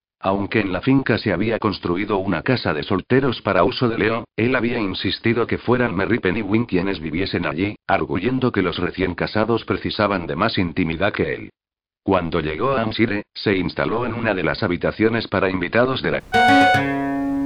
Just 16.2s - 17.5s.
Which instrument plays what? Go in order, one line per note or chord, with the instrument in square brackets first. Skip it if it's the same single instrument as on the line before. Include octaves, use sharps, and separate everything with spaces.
[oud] A#3 [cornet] F#5
[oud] C#4
B3
C#3